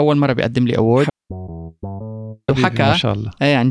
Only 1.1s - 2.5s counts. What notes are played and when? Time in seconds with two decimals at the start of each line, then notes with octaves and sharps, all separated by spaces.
1.30 F#2
1.48 E2
1.83 G2
2.00 A2